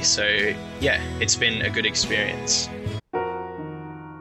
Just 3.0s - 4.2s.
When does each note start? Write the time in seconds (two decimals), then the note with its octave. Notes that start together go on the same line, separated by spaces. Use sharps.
3.13 F2 F#4 A#4
3.58 D#3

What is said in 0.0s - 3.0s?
So, yeah, it's been a good experience.